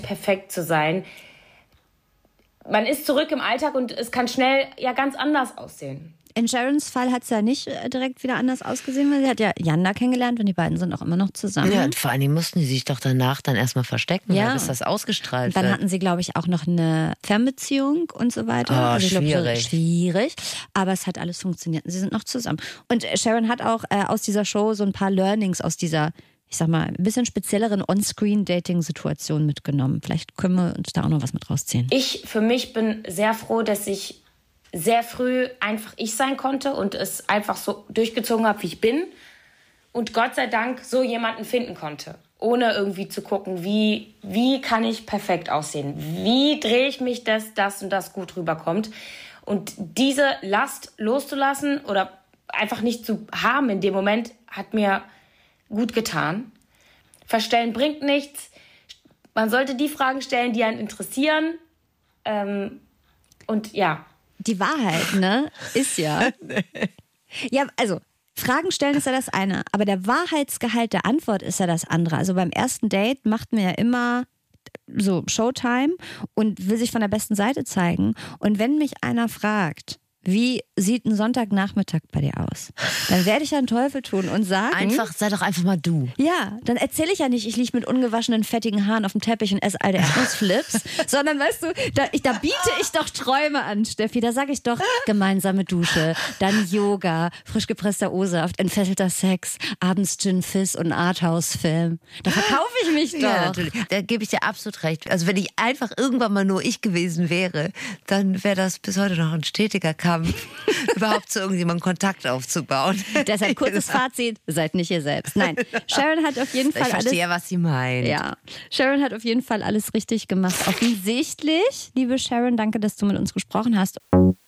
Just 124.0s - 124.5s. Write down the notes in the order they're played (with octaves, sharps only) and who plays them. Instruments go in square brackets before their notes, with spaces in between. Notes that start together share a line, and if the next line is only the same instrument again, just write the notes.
[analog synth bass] F#2